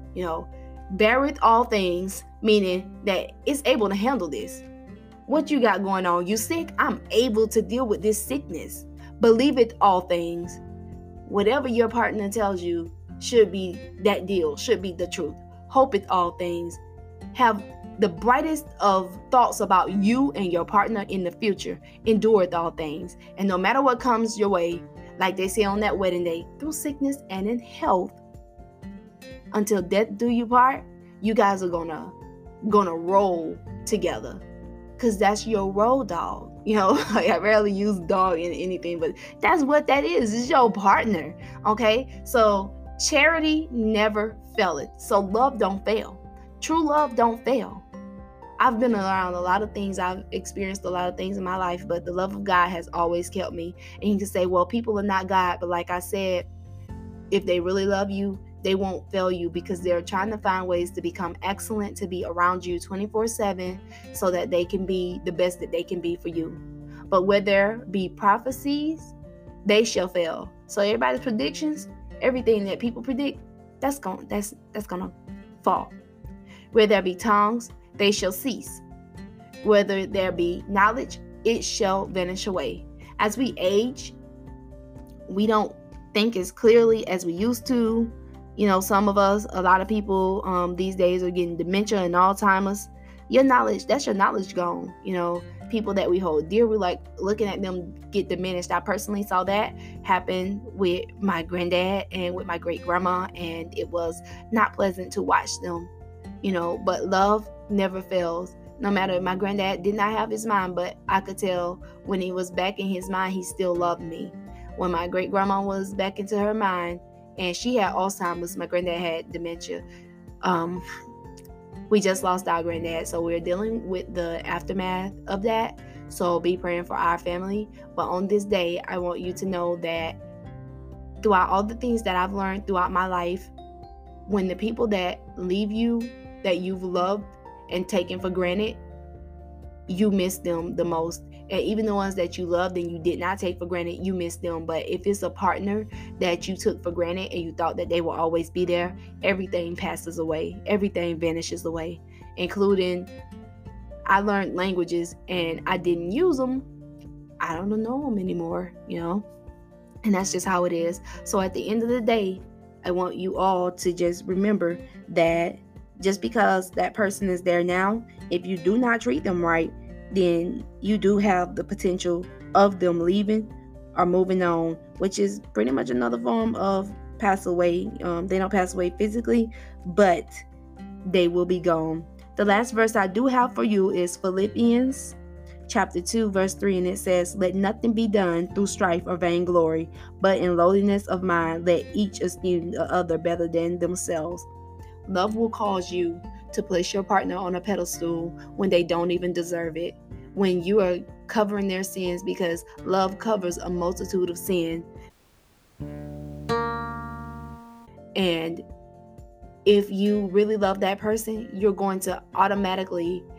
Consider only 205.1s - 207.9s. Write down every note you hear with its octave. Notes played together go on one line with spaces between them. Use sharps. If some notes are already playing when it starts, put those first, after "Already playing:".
D2 D3
A#3